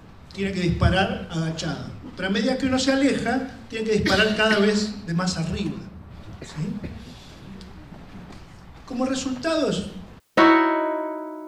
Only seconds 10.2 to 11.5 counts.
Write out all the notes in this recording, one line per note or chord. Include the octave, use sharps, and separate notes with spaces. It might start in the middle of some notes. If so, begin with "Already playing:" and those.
D#4 E4 F#4 C#5